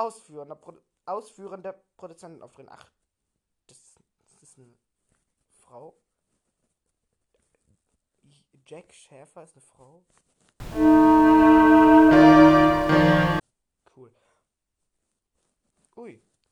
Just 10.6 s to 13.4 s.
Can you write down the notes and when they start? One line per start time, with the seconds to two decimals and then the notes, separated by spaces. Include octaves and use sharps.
10.74 A3 D#4
12.11 D#3 F4 D5 D6
12.89 D#3 F3 C#5 D5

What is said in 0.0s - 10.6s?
ausführender, Produ ausführender Produzenten auftreten. Ach, das, das ist eine Frau? Jack Schäfer ist eine Frau?